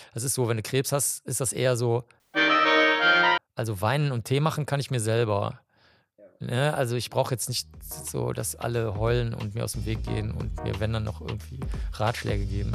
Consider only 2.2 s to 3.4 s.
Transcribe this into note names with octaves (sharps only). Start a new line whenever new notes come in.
D#3 D5 G5
D#5 E6
D#4 A#4 C#5
F3 F5 G5
A#5 B5